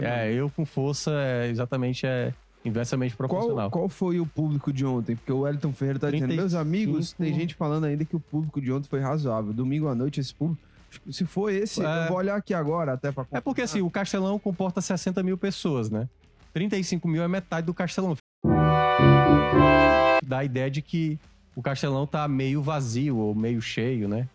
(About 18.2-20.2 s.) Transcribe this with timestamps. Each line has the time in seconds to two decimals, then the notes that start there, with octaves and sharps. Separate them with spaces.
18.44 D#2 D#3 F#4 B4 D5 F#5
18.99 C#2 C#3
19.25 D2 D3
19.52 D2 D3 E4 G4 C5